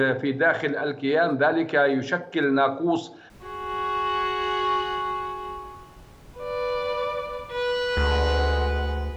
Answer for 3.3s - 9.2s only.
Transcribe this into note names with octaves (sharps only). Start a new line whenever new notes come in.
F#4 G#4
B4 D5
B4
D2 G#3 F#5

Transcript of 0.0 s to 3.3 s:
في داخل الكيان. ذلك يشكل ناقوس